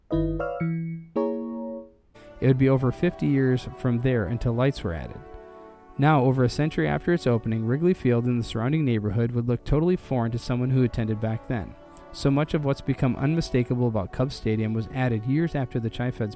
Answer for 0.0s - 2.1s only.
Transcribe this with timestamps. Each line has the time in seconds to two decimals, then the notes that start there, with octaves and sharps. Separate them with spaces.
0.11 G1 D#3 E4 B4 D#5
0.39 B4 C#5 D5 F5 E6 F6
0.60 E3 C#7
1.16 A#3 E4 G#4 C#5 A#5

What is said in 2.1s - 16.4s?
It would be over 50 years from there until lights were added. Now, over a century after its opening, Wrigley Field and the surrounding neighborhood would look totally foreign to someone who attended back then. So much of what's become unmistakable about Cubs Stadium was added years after the Chi-Feds